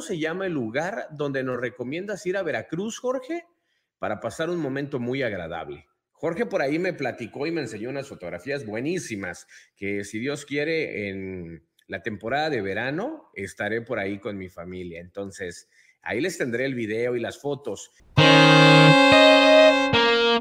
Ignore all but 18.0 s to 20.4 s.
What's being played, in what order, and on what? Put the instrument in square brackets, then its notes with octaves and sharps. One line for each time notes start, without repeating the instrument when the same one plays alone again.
[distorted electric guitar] D#3 [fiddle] C#4 C5
[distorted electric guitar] D#5
A#3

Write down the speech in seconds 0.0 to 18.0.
se llama el lugar donde nos recomiendas ir a Veracruz, Jorge? Para pasar un momento muy agradable. Jorge por ahí me platicó y me enseñó unas fotografías buenísimas que si Dios quiere en la temporada de verano estaré por ahí con mi familia. Entonces, ahí les tendré el video y las fotos.